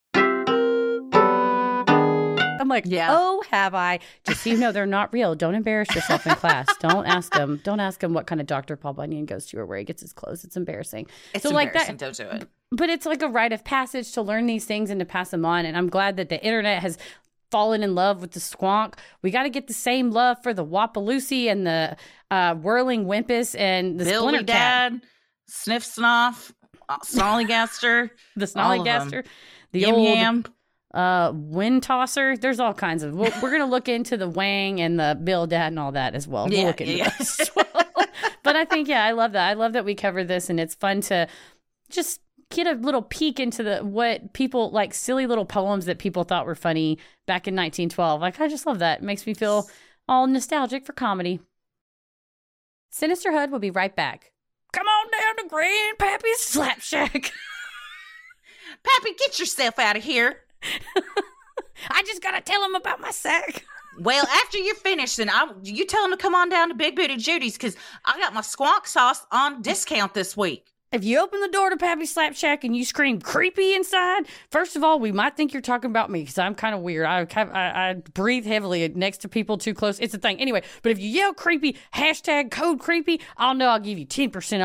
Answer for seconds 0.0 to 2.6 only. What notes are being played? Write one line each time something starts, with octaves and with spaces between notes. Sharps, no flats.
C4 F4 G4 E5
C4 A#4
F#3 G3 B3 A4
D#3 B3 D4 G#4
F5 F#5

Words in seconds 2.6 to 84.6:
I'm like Yeah. oh have I just so you know they're not real. Don't embarrass yourself in class. Don't ask them. Don't ask him what kind of doctor Paul Bunyan goes to or where he gets his clothes. It's embarrassing. It's so like embarrassing. that, Don't do it. But it's like a rite of passage to learn these things and to pass them on. And I'm glad that the internet has fallen in love with the squonk. We got to get the same love for the Wapaloosie and the uh, whirling Whimpus and the Billy Splinter Cat, Dad, Sniff Snoff, uh, Snollygaster, the all of them. Snollygaster, the Yim old Yam. uh, wind tosser. There's all kinds of. We're, we're gonna look into the Wang and the Bildad and all that as well. We'll Yeah, look into yeah, well. but I think yeah, I love that. I love that we covered this, and it's fun to just get a little peek into the what people like silly little poems that people thought were funny back in 1912. Like I just love that. It makes me feel all nostalgic for comedy. Sinisterhood will be right back. Come on down to Grandpappy's Slap Shack. Pappy, get yourself out of here. I just gotta tell him about my sack. Well, after you're finished, then I you tell him to come on down to Big Booty Judy's because I got my squonk sauce on discount this week. If you open the door to Pappy Slap Shack and you scream creepy inside, first of all, we might think you're talking about me because I'm kind of weird. I, I, I breathe heavily next to people too close. It's a thing. Anyway, but if you yell creepy, hashtag code creepy, I'll know I'll give you 10%